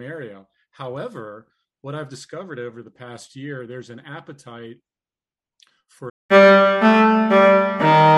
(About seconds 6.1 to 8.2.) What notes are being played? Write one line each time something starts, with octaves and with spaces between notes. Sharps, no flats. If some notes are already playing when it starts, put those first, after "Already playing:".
G3
A3
G3
D#3